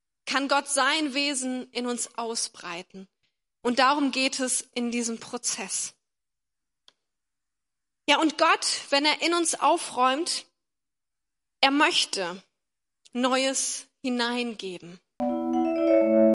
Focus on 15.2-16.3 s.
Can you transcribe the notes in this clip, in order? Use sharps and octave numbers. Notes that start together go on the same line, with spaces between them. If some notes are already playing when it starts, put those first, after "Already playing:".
Already playing: B3 D5 F#5
E4
E4 F#5
E5
E4 D5
C#5 E5
A3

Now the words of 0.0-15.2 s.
Kann Gott sein Wesen in uns ausbreiten. Und darum geht es in diesem Prozess. Ja, und Gott, wenn er in uns aufräumt, er möchte Neues hineingeben.